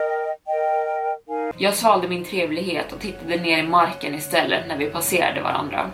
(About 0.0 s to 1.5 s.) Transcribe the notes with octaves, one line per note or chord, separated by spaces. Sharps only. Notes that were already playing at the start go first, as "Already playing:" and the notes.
Already playing: A#4 D#5 G5
A#4 D#5 G5
D#4 A#4 F5 G#5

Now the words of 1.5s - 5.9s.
Jag svalde min trevlighet och tittade ner i marken istället när vi passerade varandra.